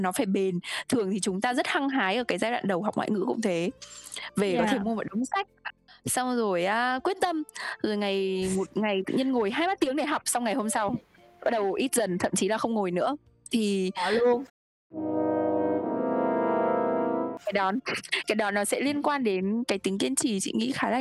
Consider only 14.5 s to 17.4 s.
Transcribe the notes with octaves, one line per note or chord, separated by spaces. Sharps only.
G2 B2 D#4
F2 G#2 C3 A#3 B3 E4